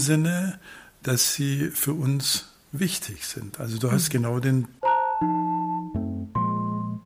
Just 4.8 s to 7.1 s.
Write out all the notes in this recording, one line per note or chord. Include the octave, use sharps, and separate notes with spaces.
C5 A5 A#5 F#6
F3 D#4
F#2 A3 C4
A#2 F3 G#3 C6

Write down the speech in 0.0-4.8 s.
Sinne, dass sie für uns wichtig sind. Also du hast mhm. genau den